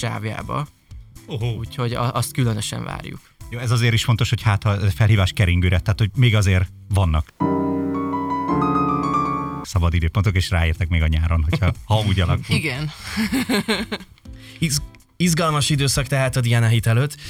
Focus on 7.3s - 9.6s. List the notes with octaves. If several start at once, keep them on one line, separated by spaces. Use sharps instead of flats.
F#2 D#3 G3 B5
C#6
B5
B5
D2 C#3 F3 C6
D#6
D#6
D6
C#6
D6
C#6